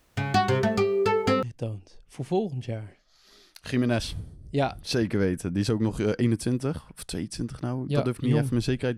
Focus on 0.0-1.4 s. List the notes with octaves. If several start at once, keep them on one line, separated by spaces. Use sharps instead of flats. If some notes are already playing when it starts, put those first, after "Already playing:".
C#3
F#4
C3
A3
G4
A4
C4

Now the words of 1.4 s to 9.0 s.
getoond voor volgend jaar? Jiménez, Ja, zeker weten. Die is ook nog eh, 21 of 22 nou. Ja, dat durf ik niet jong. even met zekerheid